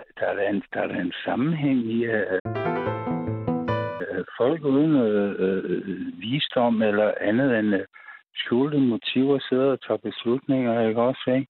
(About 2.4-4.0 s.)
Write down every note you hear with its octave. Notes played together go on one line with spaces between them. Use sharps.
A2 F4
E4 G4
E3 B3 F4 A4
G4 B4
A2 A4 C5
E3 B3
A2
E3 B3
A2 B4 D5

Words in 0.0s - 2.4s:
Der, der, er en, der er en sammenhæng i, at